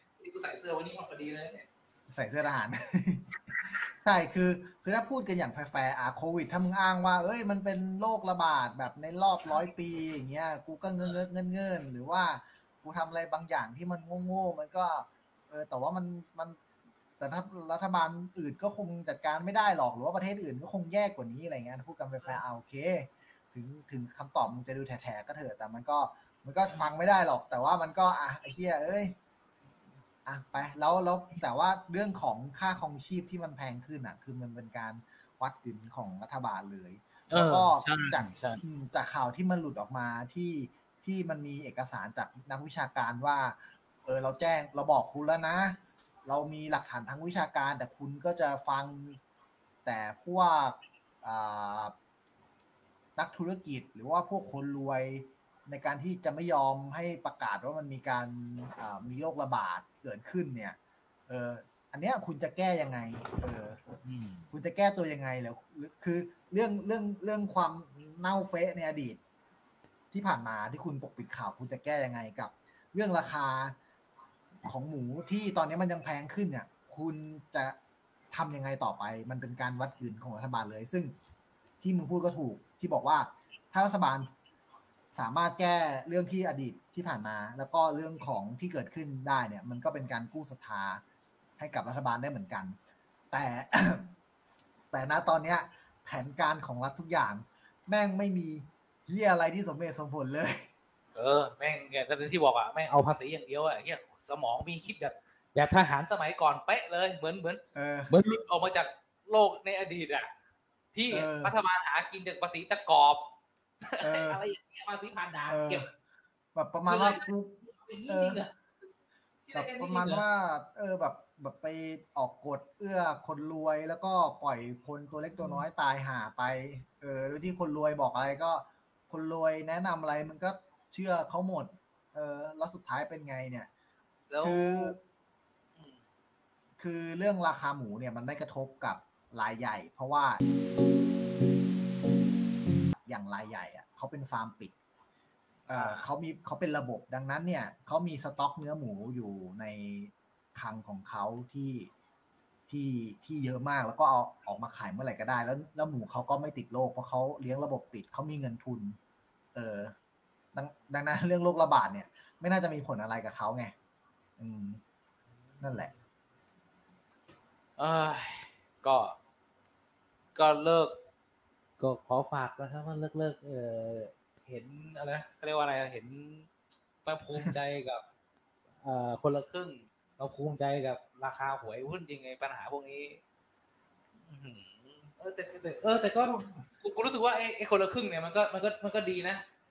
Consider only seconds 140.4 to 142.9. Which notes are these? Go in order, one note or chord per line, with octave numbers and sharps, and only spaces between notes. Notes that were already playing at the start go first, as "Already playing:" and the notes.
Already playing: C3 F#3 A#3 C#4
C3 F#3 A#3 C#4
C3 F#3 A#3 C#4
C3 F#3 A#3 C#4
F#2 C#3 F3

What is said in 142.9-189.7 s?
อย่างรายใหญ่อะเขาเป็นฟาร์มปิดเขามีเขาเป็นระบบดังนั้นเนี่ยเขามีสต็อกเนื้อหมูอยู่ในคลังของเขาที่ที่ที่เยอะมากแล้วก็เอาออกมาขายเมื่อไหร่ก็ได้ แล้วแล้วหมูเขาก็ไม่ติดโรคเพราะเขาเลี้ยงระบบปิดเขามีเงินทุนเออดังดังนั้นเรื่องโรคระบาดเนี่ยไม่น่าจะมีผลอะไรกับเขาไงอืมนั่นแหละเอ้ยก็ก็เลิกก็ขอฝากนะครับว่าเลิกเลิกเออเห็นอะไรนะเขาเรียกว่าอะไรเห็นมาภูมิใจกับเอ่อคนละครึ่งเราภูมิใจกับราคาหวยหุ้นจริงไงปัญหาพวกนี้อื้อหือเออแต่แต่เออแต่ก็กูกูรู้สึกว่าไอ้ไอ้คนละครึ่งเนี่ยมันก็มันก็มันก็ดีนะ